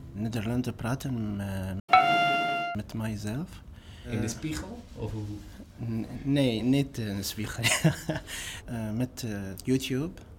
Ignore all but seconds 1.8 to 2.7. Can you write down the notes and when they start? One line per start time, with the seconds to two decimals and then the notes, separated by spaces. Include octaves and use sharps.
1.93 F5 F#5 E6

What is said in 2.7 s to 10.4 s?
met mijzelf. In de spiegel? Of hoe? Nee, niet in de spiegel. Eh, met eh, YouTube.